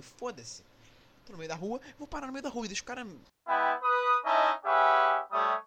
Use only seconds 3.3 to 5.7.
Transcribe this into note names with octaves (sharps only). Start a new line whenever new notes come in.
G#3 B3 E4 B4 G5
B4 D#6
C#4 D#4 E4 D#5 E5 A5
C#4 G4 G#4 B4 E5 F#5
G3 A3 G4 C#5 E5 D#6